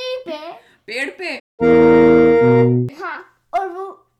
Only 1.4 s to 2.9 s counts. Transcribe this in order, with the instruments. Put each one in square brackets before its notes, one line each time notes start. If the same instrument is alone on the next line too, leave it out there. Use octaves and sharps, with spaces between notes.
[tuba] E2 [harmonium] A#4 F5 A#5
[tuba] B2